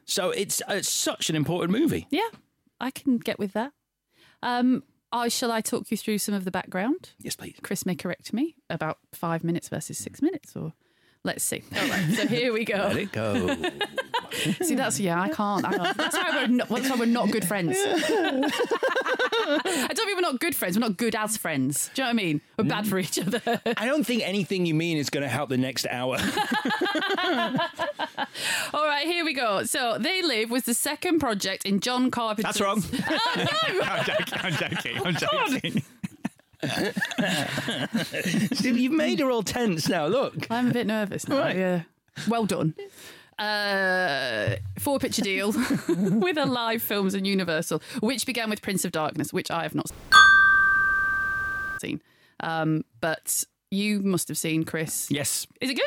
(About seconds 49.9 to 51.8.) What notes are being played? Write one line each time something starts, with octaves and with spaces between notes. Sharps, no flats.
D6 D#6 G6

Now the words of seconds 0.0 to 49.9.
So it's, uh, such an important movie. Yeah, I can get with that. Um, I shall I talk you through some of the background? Yes, please. Chris may correct me about five minutes versus six minutes, or Let's see. All right, so here we go. Let it go. See, that's yeah, I can't. I can't. That's why we're not. That's why we're not good friends. I don't mean we're not good friends. We're not good as friends. Do you know what I mean? We're bad for each other. I don't think anything you mean is going to help the next hour. All right, here we go. So, They Live was the second project in John Carpenter's. That's wrong. Oh no! I'm joking. I'm joking. I'm joking. Steve, you've made her all tense now. Look. I'm a bit nervous now. Right. Yeah. Well done. Uh, four picture deal with Alive films and Universal, which began with Prince of Darkness, which I have not